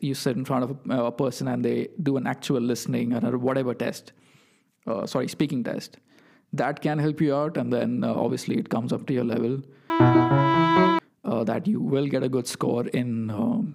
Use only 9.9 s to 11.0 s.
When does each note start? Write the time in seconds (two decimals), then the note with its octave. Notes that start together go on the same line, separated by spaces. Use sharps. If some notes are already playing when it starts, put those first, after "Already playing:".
Already playing: E4
10.00 B2
10.15 B2
10.30 C#3 E4
10.54 E3
10.76 F#3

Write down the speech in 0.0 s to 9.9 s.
You sit in front of a, a person and they do an actual listening or whatever test. Uh, sorry, speaking test. That can help you out, and then uh, obviously it comes up to your level